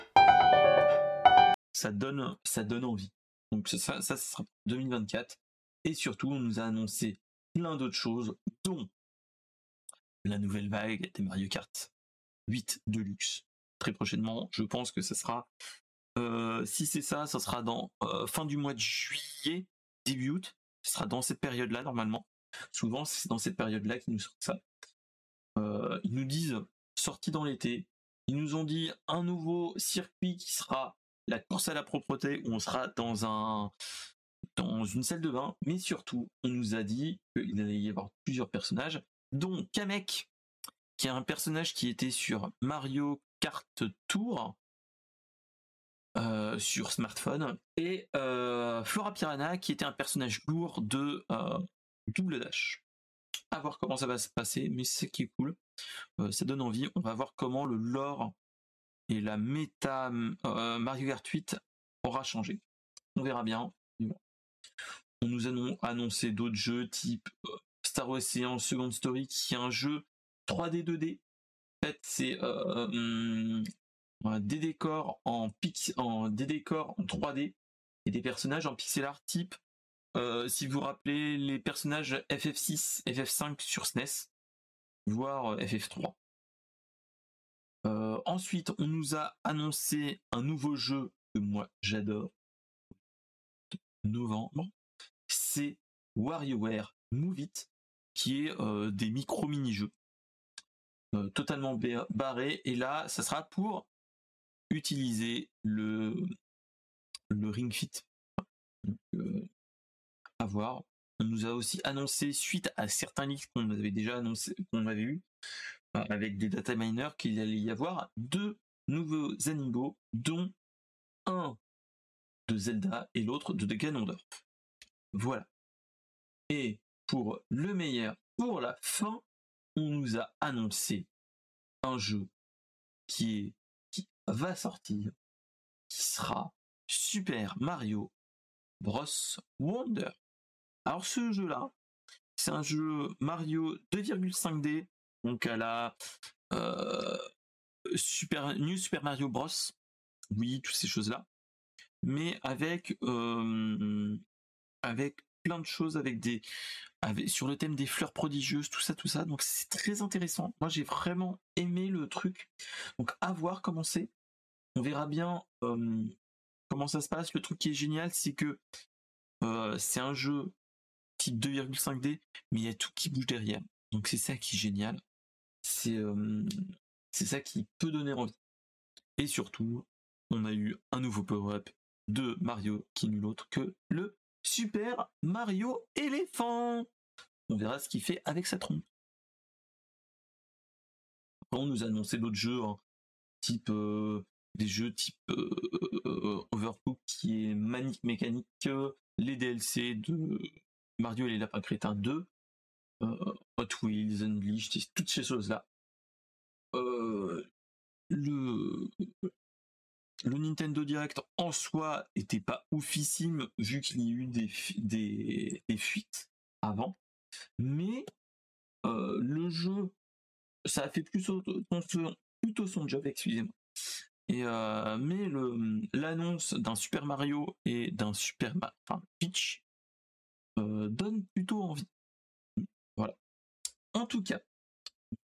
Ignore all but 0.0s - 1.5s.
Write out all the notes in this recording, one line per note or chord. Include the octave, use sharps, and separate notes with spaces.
G5
F#5
F#5
D5
C#5
D5
F#5
G5